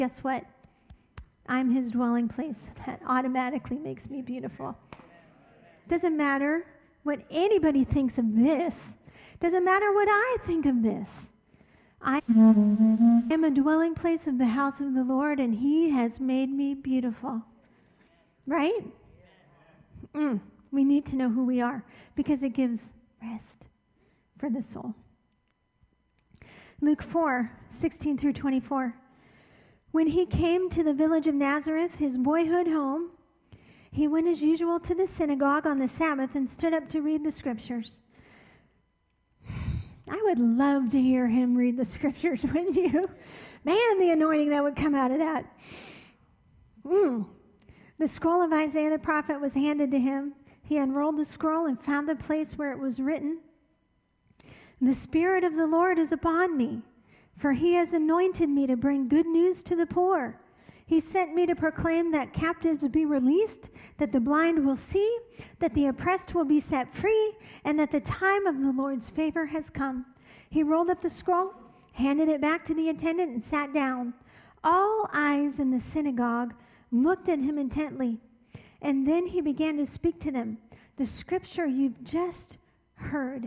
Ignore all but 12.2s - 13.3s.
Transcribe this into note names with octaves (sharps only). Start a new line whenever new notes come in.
A#3
A3
G#3
A3
A#3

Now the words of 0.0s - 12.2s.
guess what? I'm his dwelling place. That automatically makes me beautiful. Doesn't matter what anybody thinks of this. Doesn't matter what I think of this. I